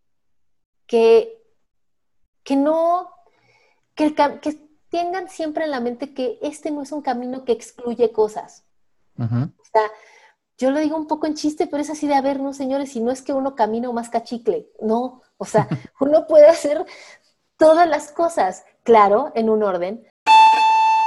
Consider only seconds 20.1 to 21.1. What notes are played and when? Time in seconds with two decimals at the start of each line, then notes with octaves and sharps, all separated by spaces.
20.27 A5
20.56 A5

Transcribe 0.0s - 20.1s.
que, que no, que, que tengan siempre en la mente que este no es un camino que excluye cosas. O sea, yo lo digo un poco en chiste, pero es así de, a ver, no, señores, si no es que uno camina o más cachicle, no, o sea, uno puede hacer todas las cosas, claro, en un orden,